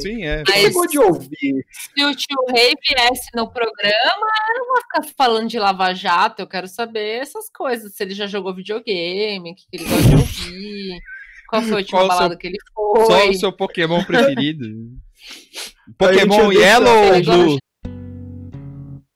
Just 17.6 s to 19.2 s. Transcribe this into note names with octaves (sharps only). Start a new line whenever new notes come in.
F#1 F#2 B3
F1 C#3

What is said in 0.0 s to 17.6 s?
Sim, é. Mas- Ele pode ouvir. Se o tio Rei viesse no programa, eu não vou ficar falando de Lava Jato, eu quero saber essas coisas. Se ele já jogou videogame, o que, ele gosta de ouvir, qual foi a última Qual o seu- balada que ele Só foi. o seu Pokémon preferido. Pokémon Yellow ou gosta Blue?